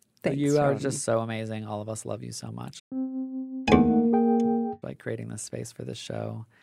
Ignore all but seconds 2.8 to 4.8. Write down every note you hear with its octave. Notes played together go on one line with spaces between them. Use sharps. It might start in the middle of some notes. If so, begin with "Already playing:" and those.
C4
E2 A3 A#3 D#4 F#5 G#5
G#4 G5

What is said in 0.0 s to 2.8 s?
Thanks, you are just so amazing. All of us love you so much.